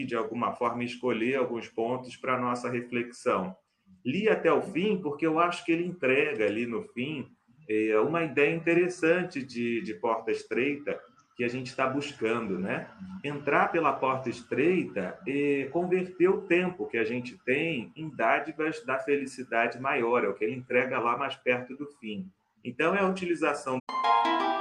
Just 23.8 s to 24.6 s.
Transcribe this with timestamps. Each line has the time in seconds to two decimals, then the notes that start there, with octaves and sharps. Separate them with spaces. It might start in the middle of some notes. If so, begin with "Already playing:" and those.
23.89 C6
24.04 A#4 F5 G#5 C6
24.25 E4
24.40 G4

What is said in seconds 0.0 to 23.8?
de alguma forma, escolher alguns pontos para a nossa reflexão. Li até o fim, porque eu acho que ele entrega ali no fim é, uma ideia interessante de, de porta estreita que a gente está buscando, né? Entrar pela porta estreita e converter o tempo que a gente tem em dádivas da felicidade maior, é o que ele entrega lá mais perto do fim. Então, é a utilização